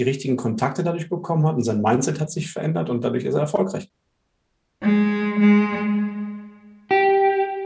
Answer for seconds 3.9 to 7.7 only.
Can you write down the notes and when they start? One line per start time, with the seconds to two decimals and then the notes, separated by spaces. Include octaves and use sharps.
4.82 G#3
5.39 G#3
6.91 G4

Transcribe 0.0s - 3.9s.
die richtigen Kontakte dadurch bekommen hat und sein Mindset hat sich verändert und dadurch ist er erfolgreich